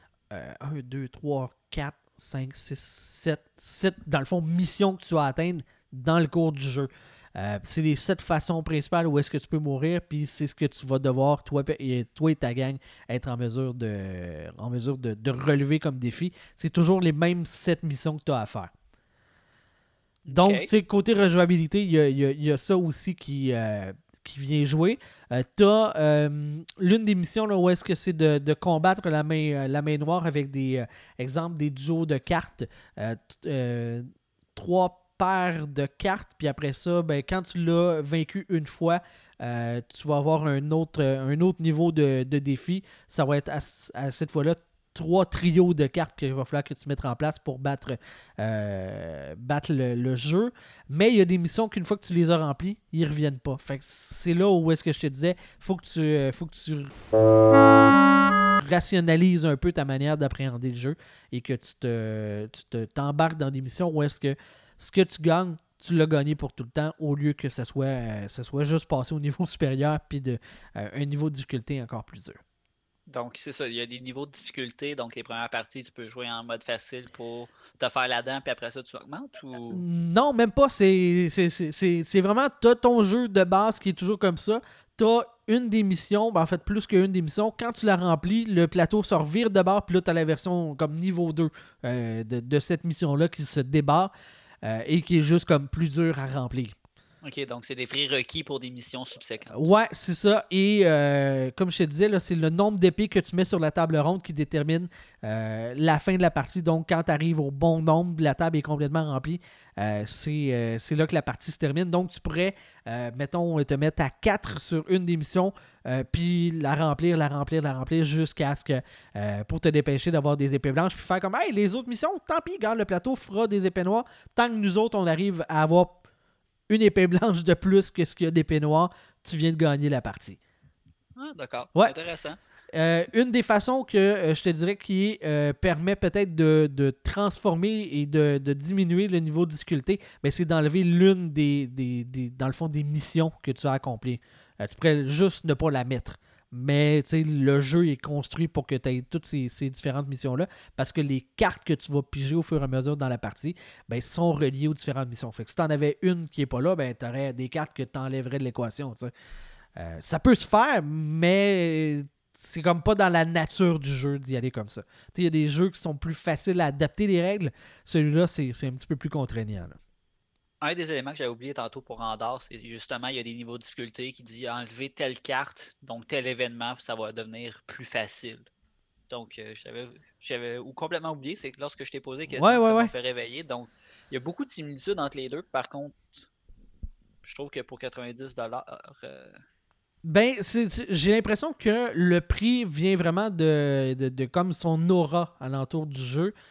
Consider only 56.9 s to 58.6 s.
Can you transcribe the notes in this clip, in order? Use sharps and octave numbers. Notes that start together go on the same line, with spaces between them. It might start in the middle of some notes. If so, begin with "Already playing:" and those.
A2
C#4
G3
G#4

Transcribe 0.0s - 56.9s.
1, 2, 3, 4, 5, 6, 7, 7, dans le fond, missions que tu vas atteindre dans le cours du jeu. Euh, c'est les sept façons principales où est-ce que tu peux mourir, puis c'est ce que tu vas devoir, toi et, toi et ta gang, être en mesure de, en mesure de, relever comme défi. C'est toujours les mêmes sept missions que tu as à faire. Donc, côté rejouabilité, il y a, ça aussi qui, euh, qui vient jouer. Euh, tu as euh, l'une des missions là, où est-ce que c'est de, combattre la main, la main noire avec des exemples des duos de cartes. trois paires de cartes, puis après ça, ben, quand tu l'as vaincu une fois, tu vas avoir un autre, un autre niveau de, défi. Ça va être à cette fois-là trois trios de cartes qu'il va falloir que tu mettes en place pour battre, euh, battre le, jeu. Mais il y a des missions qu'une fois que tu les as remplies, ils ne reviennent pas. C'est là où est-ce que je te disais, faut que tu euh, faut que tu